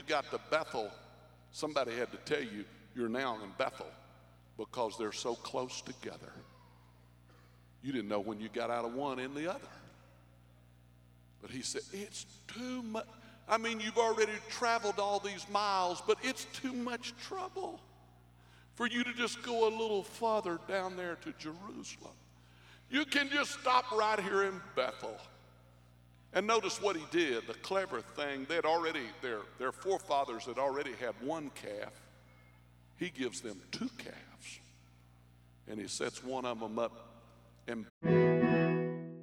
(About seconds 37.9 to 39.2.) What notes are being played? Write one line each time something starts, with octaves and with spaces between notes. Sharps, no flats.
E3 G#3 B3 F#4 B4
E3 B3 F#4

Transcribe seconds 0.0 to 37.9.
got to Bethel, somebody had to tell you you're now in Bethel because they're so close together. You didn't know when you got out of one in the other. But he said, It's too much. I mean, you've already traveled all these miles, but it's too much trouble for you to just go a little farther down there to Jerusalem. You can just stop right here in Bethel. And notice what he did, the clever thing. They'd already, their, their forefathers had already had one calf. He gives them two calves. And he sets one of them up in